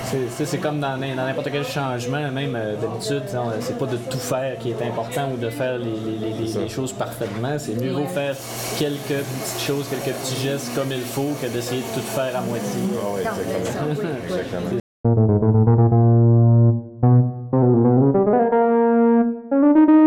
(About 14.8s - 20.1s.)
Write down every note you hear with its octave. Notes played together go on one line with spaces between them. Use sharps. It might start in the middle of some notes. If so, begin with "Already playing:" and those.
A#2
A2
G#2
A2
A2
A#2
A#2
A#2
B2
C3
B2
A#2
B2
C3
C#3
G3
G#3
B3
A#3
A#3
C#4
D4
D#4
D#4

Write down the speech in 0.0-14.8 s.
C'est- comme dans n'im- dans n'importe quel changement, même euh, d'habitude, on- c'est pas de tout faire qui est important ou de faire les, les- les- les- ça. les choses parfaitement. C'est mieux vaut faire quelques petites choses, quelques petits gestes comme il faut que d'essayer de tout faire à moitié. Exactement. oui.